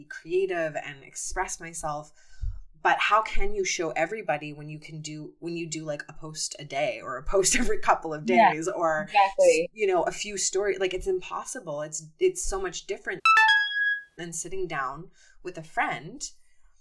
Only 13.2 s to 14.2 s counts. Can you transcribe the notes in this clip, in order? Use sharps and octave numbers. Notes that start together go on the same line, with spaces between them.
E6
A5
G#6